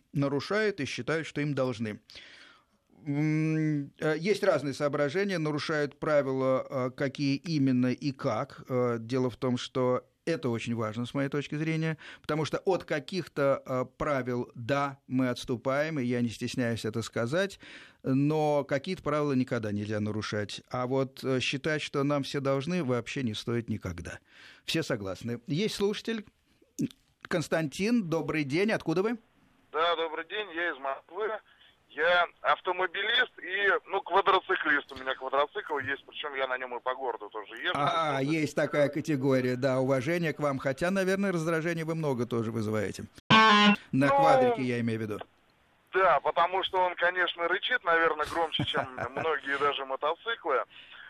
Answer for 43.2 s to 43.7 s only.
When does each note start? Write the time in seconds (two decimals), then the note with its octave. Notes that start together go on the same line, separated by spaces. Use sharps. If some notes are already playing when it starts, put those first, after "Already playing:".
43.32 A3
43.49 G#3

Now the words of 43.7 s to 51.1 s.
На ну, квадрике я имею в виду. Да, потому что он, конечно, рычит, наверное, громче, чем многие даже мотоциклы.